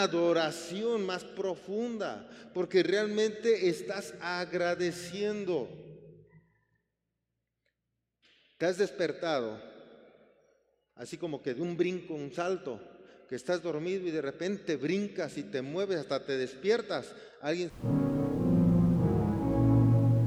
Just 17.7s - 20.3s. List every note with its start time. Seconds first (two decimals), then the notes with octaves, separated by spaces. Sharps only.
17.80 B2 D3 D#3 G3 C#4
18.30 A1 G2 B2 F3 C4
18.96 D2 G#2 D#3 E3 F#3 G#3
19.44 B1 A#2 E3 C#4